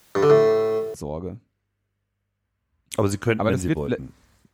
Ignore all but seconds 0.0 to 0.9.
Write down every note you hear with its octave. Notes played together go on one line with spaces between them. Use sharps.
G2
D3
A2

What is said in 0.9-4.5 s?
Sorge. Aber Sie könnten, Aber wenn das Sie wollten.